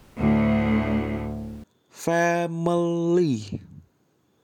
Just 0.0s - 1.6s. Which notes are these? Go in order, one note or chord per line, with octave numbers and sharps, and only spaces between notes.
D2 A2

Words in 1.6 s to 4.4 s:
Family